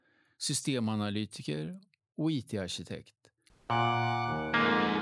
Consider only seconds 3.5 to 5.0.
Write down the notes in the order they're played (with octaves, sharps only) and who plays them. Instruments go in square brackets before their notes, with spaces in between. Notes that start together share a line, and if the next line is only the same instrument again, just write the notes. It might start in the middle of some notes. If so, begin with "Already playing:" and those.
[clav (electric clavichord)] A#2 [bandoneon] F#5 D6 F#6
[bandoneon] D#2
[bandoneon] F2 [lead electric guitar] G#2 [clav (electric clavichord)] A#3